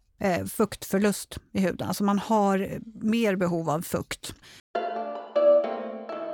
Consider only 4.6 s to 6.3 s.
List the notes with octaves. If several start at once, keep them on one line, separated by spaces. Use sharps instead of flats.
A3 B4 F5
D4
B5
B3 E4 D5
A3 A#3 C4
D#3 E4